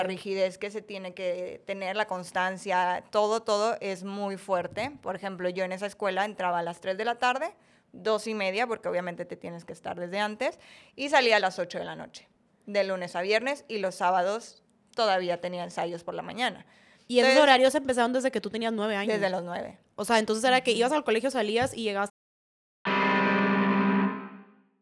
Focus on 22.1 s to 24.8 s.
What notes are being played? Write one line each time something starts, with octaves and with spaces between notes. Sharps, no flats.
G3 G#3 C4